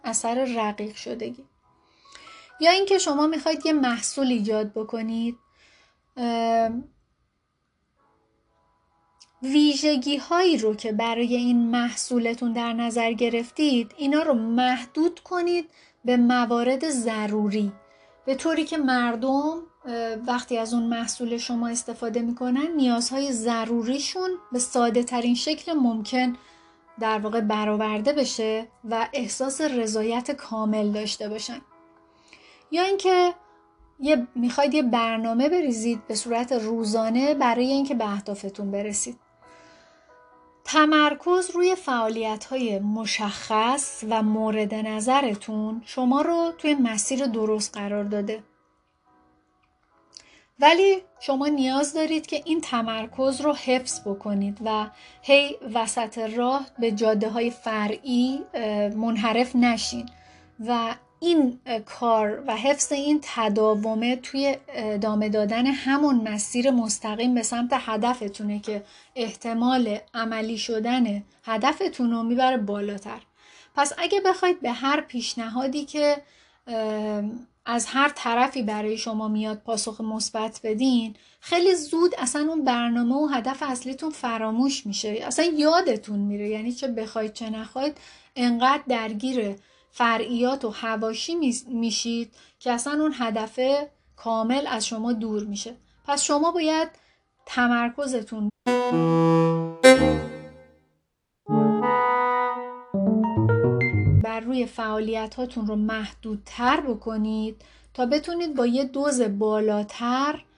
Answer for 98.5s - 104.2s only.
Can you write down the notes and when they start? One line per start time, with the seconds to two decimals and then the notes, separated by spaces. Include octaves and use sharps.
98.67 B3
98.92 E3
99.84 C4
99.98 D#2
101.48 D3 A3 G#4
101.82 B3 A#5
102.94 G3
103.07 A3
103.24 A#5
103.37 A2
103.49 A#4
103.64 B2
103.81 C7
103.93 G#2
104.06 G1